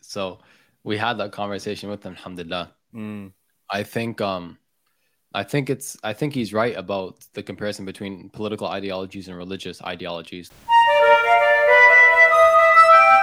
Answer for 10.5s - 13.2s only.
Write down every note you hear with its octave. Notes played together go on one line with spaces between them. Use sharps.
A#5
D5
A#4
F5
D5
B4
E5
E5
D#6
E5
E6
G5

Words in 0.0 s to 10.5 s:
So we had that conversation with him, alhamdulillah. Mm. I think um I think it's I think he's right about the comparison between political ideologies and religious ideologies.